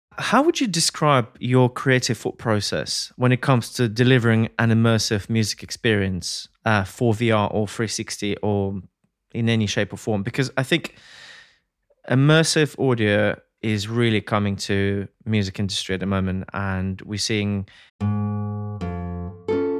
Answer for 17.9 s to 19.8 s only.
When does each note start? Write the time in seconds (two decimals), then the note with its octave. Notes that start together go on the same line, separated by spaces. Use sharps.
18.01 G#2
18.81 F2
19.48 C#4 F4 A4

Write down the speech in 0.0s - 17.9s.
How would you describe your creative thought process when it comes to delivering an immersive music experience uh, for VR or 360 or in any shape or form? Because I think immersive audio is really coming to music industry at the moment, and we're seeing